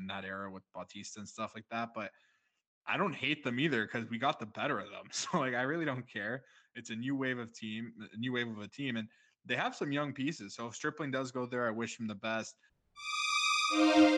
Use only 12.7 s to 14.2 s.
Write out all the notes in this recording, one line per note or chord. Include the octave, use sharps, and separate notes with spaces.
D6 D#6
D#4 C5 F5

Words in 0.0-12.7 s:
In that era with Bautista and stuff like that. But I don't hate them either because we got the better of them. So like I really don't care. It's a new wave of team, a new wave of a team, and they have some young pieces. So if Stripling does go there, I wish him the best.